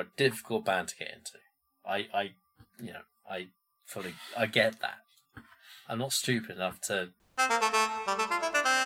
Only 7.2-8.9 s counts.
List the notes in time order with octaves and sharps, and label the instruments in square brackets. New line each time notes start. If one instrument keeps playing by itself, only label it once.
[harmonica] C4
A#3
A3
A3
G3
A3
F4
E4
D4
C4